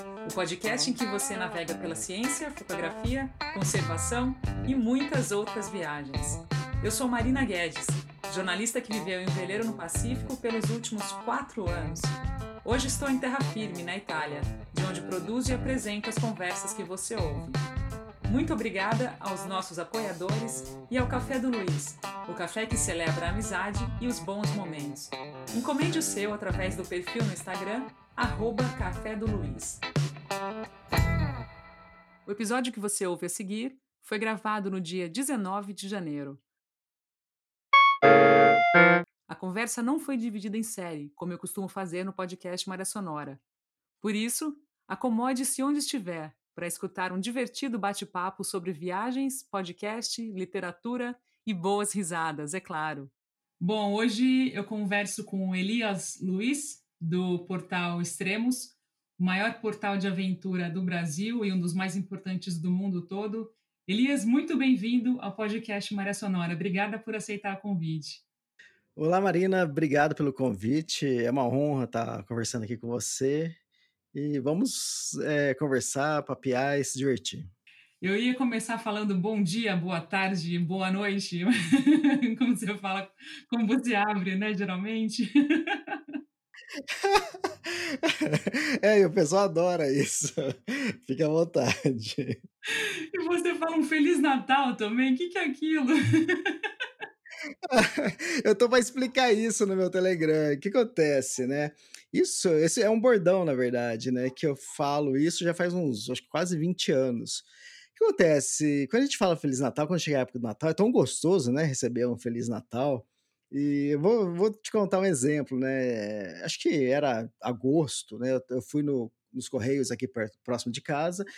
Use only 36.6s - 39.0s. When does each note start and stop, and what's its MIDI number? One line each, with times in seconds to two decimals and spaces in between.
37.73 37.91 85
38.03 38.53 45
38.03 38.53 49
38.03 38.53 58
38.03 38.89 77
38.74 38.97 52
38.74 38.97 53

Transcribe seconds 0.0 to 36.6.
o podcast em que você navega pela ciência, fotografia, conservação e muitas outras viagens. Eu sou Marina Guedes, jornalista que viveu em veleiro no Pacífico pelos últimos quatro anos. Hoje estou em terra firme, na Itália, de onde produzo e apresento as conversas que você ouve. Muito obrigada aos nossos apoiadores e ao Café do Luiz, o café que celebra a amizade e os bons momentos. Encomende o seu através do perfil no Instagram, arroba Café do Luiz. O episódio que você ouve a seguir foi gravado no dia 19 de janeiro.